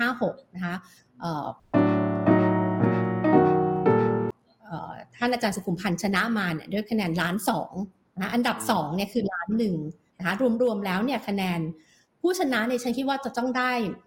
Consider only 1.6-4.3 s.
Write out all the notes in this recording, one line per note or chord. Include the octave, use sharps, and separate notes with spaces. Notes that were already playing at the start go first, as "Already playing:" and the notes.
A2 F#3 D4
A2 F#3 D#4
A#2 F#3
D#4
F#2 D#3 F#3 F#4
A#2 G3 A4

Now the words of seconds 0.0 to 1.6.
56นะคะ